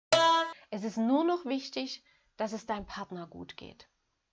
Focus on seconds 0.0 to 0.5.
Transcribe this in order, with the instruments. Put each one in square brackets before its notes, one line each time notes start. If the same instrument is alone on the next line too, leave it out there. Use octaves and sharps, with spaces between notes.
[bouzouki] E4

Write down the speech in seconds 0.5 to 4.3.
Es ist nur noch wichtig, dass es deinem Partner gut geht.